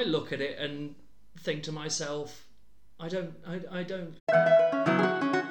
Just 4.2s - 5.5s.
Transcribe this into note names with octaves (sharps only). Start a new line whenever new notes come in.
E5
E3 G#3 B3 F#5
E5
B4
C#4
C#3 F#3 B3 E4
G#4
F#4
C#4
F#4